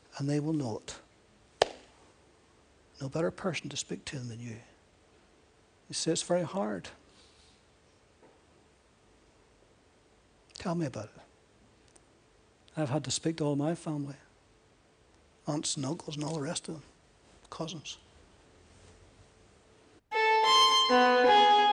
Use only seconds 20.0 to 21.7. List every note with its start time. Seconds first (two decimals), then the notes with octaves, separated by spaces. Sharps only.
20.13 A4
20.45 C6
20.89 B3
21.26 G#4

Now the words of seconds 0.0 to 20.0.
and they will know it. No better person to speak to them than you. You say it's very hard. Tell me about it. I've had to speak to all my family aunts and uncles and all the rest of them, cousins.